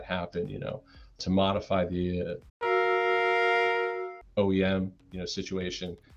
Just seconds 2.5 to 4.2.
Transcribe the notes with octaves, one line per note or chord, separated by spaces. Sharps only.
F#4 A#4 F5 E6